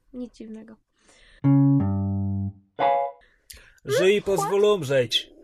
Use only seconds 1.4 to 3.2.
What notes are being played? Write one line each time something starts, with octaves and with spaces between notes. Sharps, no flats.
C#3
G2
B4 C#5 F5 G#5 A5 B5